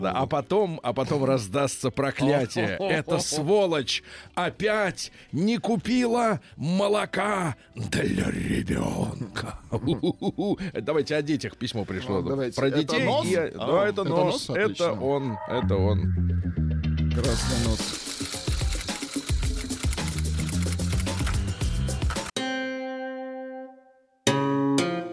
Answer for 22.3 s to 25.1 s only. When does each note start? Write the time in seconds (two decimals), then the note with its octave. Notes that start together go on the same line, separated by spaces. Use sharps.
22.36 C4
24.27 C#3
24.78 F3